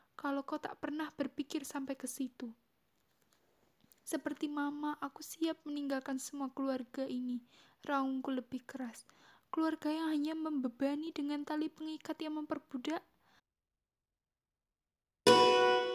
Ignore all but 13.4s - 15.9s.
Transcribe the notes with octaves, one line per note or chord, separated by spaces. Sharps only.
F#4 B4